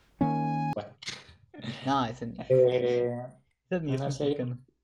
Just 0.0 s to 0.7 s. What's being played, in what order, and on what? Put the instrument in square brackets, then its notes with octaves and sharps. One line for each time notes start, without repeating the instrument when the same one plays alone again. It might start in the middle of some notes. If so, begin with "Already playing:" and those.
[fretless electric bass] D#3 A#3 C#4 [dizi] G#5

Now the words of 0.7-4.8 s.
Why. No, esa ni, Eh, esa ni es mexicana.